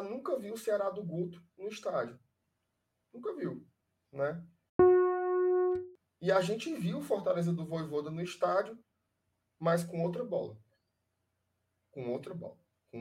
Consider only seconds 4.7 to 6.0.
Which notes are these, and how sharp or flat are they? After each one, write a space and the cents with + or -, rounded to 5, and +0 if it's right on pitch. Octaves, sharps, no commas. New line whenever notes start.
F#4 -30